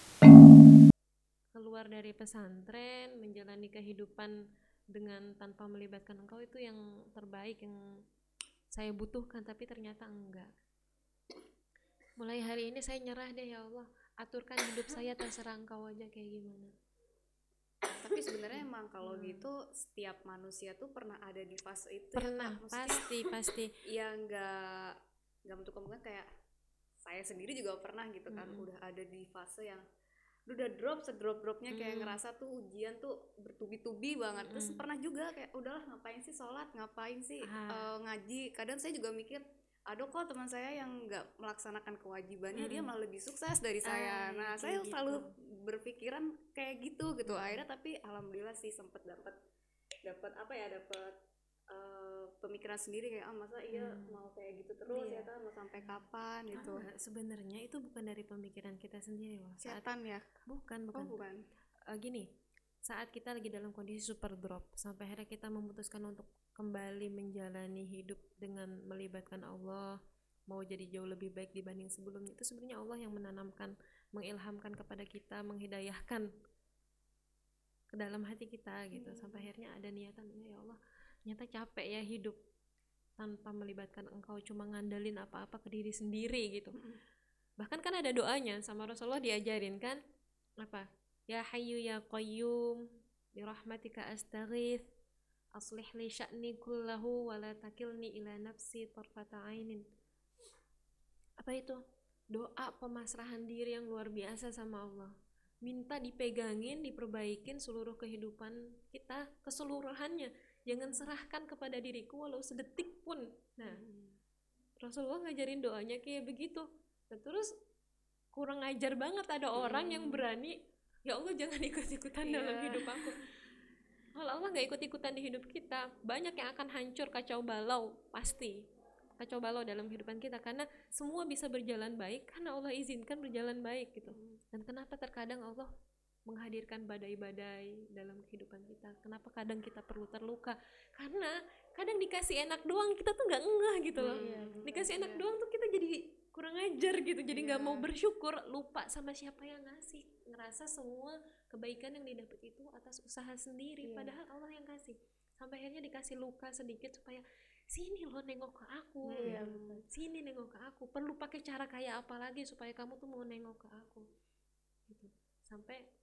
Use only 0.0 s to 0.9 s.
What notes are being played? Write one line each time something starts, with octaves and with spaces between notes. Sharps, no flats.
D#3 A3 A#3 C#4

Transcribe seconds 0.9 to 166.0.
keluar dari pesantren menjalani kehidupan dengan tanpa melibatkan engkau itu yang terbaik yang saya butuhkan tapi ternyata enggak. Mulai hari ini saya nyerah deh ya Allah. Aturkan hidup saya terserah engkau aja kayak gimana sebenarnya emang kalau Hmm. gitu setiap manusia tuh pernah ada di fase itu pernah ya, Kak. Maksudnya, pasti pasti ya nggak nggak bentuk kemungkinan kayak saya sendiri juga pernah gitu kan Mm-mm. udah ada di fase yang udah drop sedrop dropnya kayak Mm. ngerasa tuh ujian tuh bertubi-tubi banget terus Mm-mm. pernah juga kayak udahlah ngapain sih sholat ngapain sih Ah. eh, ngaji kadang saya juga mikir ada kok teman saya yang nggak melaksanakan kewajibannya dia Mm-mm. malah lebih sukses dari saya. Ah, nah saya gitu. selalu berpikiran kayak gitu gitu. Akhirnya tapi alhamdulillah sih sempet dapat dapat apa ya dapat eh, pemikiran sendiri kayak ah masa iya Hmm. mau kayak gitu terus Iya. ya kan mau sampai kapan? Gitu. Ah, sebenarnya itu bukan dari pemikiran kita sendiri loh. Setan ya? Bukan oh bukan. bukan. Eh, gini saat kita lagi dalam kondisi super drop sampai akhirnya kita memutuskan untuk kembali menjalani hidup dengan melibatkan Allah mau jadi jauh lebih baik dibanding sebelumnya itu sebenarnya Allah yang menanamkan mengilhamkan kepada kita menghidayahkan ke dalam hati kita gitu Hmm. sampai akhirnya ada niatan ya Allah ternyata capek ya hidup tanpa melibatkan engkau cuma ngandelin apa-apa ke diri sendiri gitu Mm-mm. bahkan kan ada doanya sama Rasulullah diajarin kan apa ya hayyu ya qayyum bi rahmatika astaghith aslih li sya'ni kullahu wa la takilni ila nafsi tarfata ainin. Apa itu? Doa pemasrahan diri yang luar biasa sama Allah. Minta dipegangin diperbaikin seluruh kehidupan kita keseluruhannya. Jangan serahkan kepada diriku walau sedetik pun. Nah Rasulullah ngajarin doanya kayak begitu. Nah, terus kurang ajar banget ada orang yang berani ya Allah jangan ikut-ikutan dalam Iya. hidup aku. Kalau Allah nggak ikut-ikutan di hidup kita banyak yang akan hancur kacau balau pasti. Kacau balau dalam kehidupan kita karena semua bisa berjalan baik karena Allah izinkan berjalan baik gitu. Dan kenapa terkadang Allah menghadirkan badai-badai dalam kehidupan kita? Kenapa kadang kita perlu terluka? Karena kadang dikasih enak doang kita tuh nggak ngeh gitu loh. Iya, dikasih enak Iya. doang tuh kita jadi kurang ajar gitu jadi nggak Iya. mau bersyukur lupa sama siapa yang ngasih ngerasa semua kebaikan yang didapat itu atas usaha sendiri Iya. padahal Allah yang kasih sampai akhirnya dikasih luka sedikit supaya sini lo nengok ke aku Iya, gitu. sini nengok ke aku perlu pakai cara kayak apa lagi supaya kamu tuh mau nengok ke aku gitu sampai